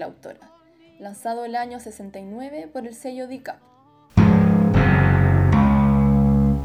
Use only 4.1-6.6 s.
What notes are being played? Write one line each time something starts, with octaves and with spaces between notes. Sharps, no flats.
G#2 F3 G#3
F#1 E2 C3
C#2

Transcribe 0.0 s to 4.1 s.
la autora, lanzado el año 69 por el sello DICAP.